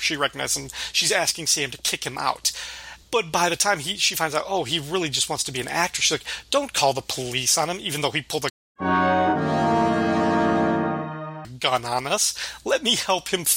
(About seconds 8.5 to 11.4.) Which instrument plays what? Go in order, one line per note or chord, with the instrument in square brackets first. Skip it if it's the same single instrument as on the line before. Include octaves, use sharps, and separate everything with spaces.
[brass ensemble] F#2 G4 F#5 [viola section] D#4 C#5
[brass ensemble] F#2 A2 A#3 [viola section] D#3 D#5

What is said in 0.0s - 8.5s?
she recognizes him. She's asking Sam to kick him out. But by the time he she finds out, oh, he really just wants to be an actor, she's like, "Don't call the police on him, even though he pulled a